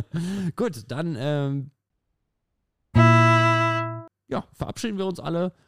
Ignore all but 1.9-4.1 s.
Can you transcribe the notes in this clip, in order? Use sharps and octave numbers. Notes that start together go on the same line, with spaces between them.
A#2 E4